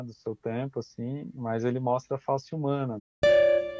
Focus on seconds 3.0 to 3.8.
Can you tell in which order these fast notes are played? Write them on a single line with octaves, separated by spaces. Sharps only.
D5 F4 C#5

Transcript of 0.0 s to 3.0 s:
Do seu tempo, assim, mas ele mostra a face humana